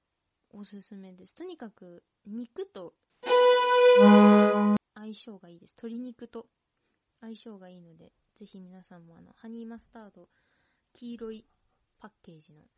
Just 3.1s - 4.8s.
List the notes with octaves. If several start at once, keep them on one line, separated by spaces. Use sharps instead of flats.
B4
G#3